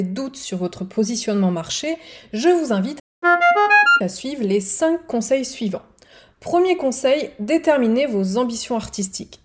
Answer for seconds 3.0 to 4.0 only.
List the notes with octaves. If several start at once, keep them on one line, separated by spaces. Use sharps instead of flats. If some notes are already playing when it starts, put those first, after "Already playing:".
F4
F5
G#4
G#5
F6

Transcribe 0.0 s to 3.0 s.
doutes sur votre positionnement marché, je vous invite